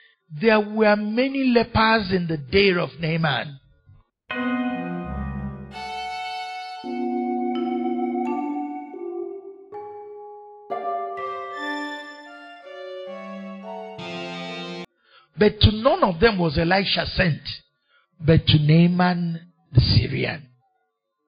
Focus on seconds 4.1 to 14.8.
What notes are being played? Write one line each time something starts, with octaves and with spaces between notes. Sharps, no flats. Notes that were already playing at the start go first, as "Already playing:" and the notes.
B3 C4 D#5 F#5 C6
F3
C#2 G3
A4 F#5
B3 C#4 F4 F#5
E4
D4 A5
F4 G4
G#4 G#5
G4 D5 F5
C5 D6 B6
D4 A6
F5
F#4 C#5 D5
G3 C#5 E5
A4 E5 F#5 A5 A#5
F3 C4 F4
F#3 A#4